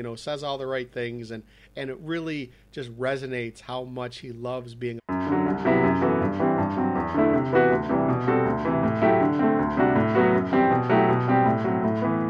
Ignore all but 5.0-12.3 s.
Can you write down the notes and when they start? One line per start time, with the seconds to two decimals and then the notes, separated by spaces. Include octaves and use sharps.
5.09 F#2
5.27 D3
5.32 F#3
5.46 C2
5.65 C3 F#3 B3 E4
5.84 F#2
6.01 E3 B3 F#4 A4
6.21 G2
6.39 E3 G3 C4
6.58 G2
6.77 F#3 C4
6.95 E2
7.14 D3 A3 E4
7.33 C3
7.53 E3 B3 F#4 B4
7.71 D2
7.89 C3 E3 G3
8.08 B2
8.27 G3 C4 F#4 A4
8.45 D2
8.65 C3 E3
8.83 A2
9.02 F#3 A3 E4 G4
9.21 D3
9.39 A3 C4
9.59 D2
9.77 C3 G3 D4 F#4
9.95 A2
10.15 F#3 B3 F#4
10.33 F#2
10.52 E3 G3 C4 G4
10.71 B2
10.90 F#3 A3 E4 G4
11.09 B2
11.28 G3 C4 G4
11.46 A2
11.64 F#3 C4
11.84 A2
12.02 E3 B3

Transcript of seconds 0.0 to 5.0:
know, says all the right things, and and it really just resonates how much he loves being